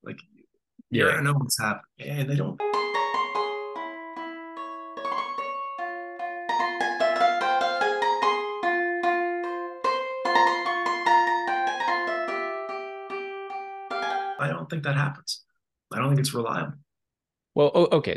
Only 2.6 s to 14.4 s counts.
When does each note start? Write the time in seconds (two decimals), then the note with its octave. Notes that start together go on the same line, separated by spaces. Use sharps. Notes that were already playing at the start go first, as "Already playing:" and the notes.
Already playing: G#4
2.73 C6
2.94 C#5 A#5
3.14 C6
3.35 G#4 C6
3.76 E4
4.16 E4
4.57 C#5
4.97 C#5
5.05 C#6
5.12 C6
5.18 C#6
5.38 C#5
5.78 F4
6.19 F4
6.49 A#5
6.59 F4 C6
6.80 G#5
7.00 F4 E5
7.16 E5
7.20 F5
7.41 C5 G5
7.61 F5
7.81 G#4 G#5
8.02 A#5
8.22 G#4 C6
8.63 F4
9.03 F4
9.44 C5
9.84 C5 C6
10.25 F4 C6
10.35 A#5
10.47 C6
10.65 F4 C#6
10.86 C6
11.06 F4 A#5
11.27 A#5
11.47 C5 G5
11.67 G#5
11.80 A#5
11.87 F4 C6
12.07 E5
12.28 G4 E5
12.69 G4
13.10 G4
13.50 G4
13.90 G4 F5
14.02 G#5
14.10 G5